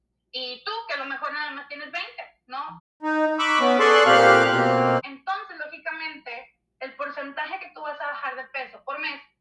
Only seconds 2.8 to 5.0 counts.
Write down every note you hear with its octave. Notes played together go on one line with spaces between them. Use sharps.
D#4
B5 C#6 D6 E6 F#6
B3 C#4
G#4 A4 D5 C6 C#6 F#6
A#2 C4 G4 F5 F6 F#6
B2 A#3 C4